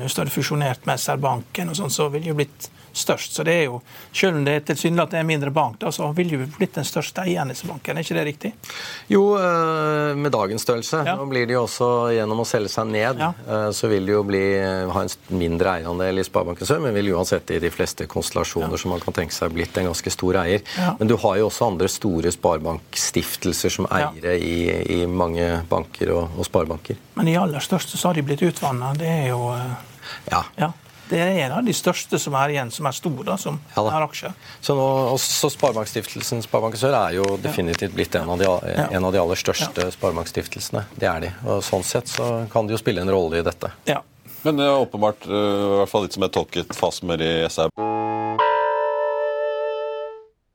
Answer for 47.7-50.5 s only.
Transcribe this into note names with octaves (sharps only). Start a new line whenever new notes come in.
A2 G#5
A4 C5 D5 A#5 B5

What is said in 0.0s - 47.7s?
Hvis du hadde fusjonert med SR-banken, og sånn, så ville jo blitt størst. Så det er jo, Selv om det tilsynelatende er en mindre bank, da, så vil jo blitt den største eieren i banken. Er ikke det riktig? Jo, eh, med dagens størrelse. Ja. Nå blir det jo også gjennom å selge seg ned, ja. Eh, så vil det jo bli, ha en mindre eierandel i Sparebanken Sør, men vil uansett i de fleste konstellasjoner ja. som man kan tenke seg blitt en ganske stor eier. Men du har jo også andre store sparebankstiftelser som eiere i, i, mange banker og, og, sparebanker. Men de aller største så har de blitt utvanna. Det er jo eh, ja. ja. Det er en av de største som er igjen, som er store, da, som ja, da. har aksjer. Så, nå, også Sparebankstiftelsen Sparebank Sør er jo definitivt blitt en av de, en av de aller største ja. sparebankstiftelsene. Det er de. Og Sånn sett så kan de jo spille en rolle i dette. Ja. Men det er åpenbart, eh, i hvert fall litt som jeg tolket Fasmer i SR